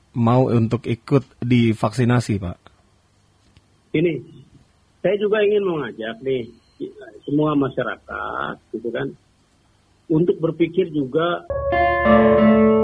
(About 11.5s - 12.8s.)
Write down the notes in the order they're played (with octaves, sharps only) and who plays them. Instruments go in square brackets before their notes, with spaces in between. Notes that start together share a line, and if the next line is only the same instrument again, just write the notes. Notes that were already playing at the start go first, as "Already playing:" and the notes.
Already playing: [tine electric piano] C#5
[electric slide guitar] F4
[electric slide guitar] A3 [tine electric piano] D5
[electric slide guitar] A3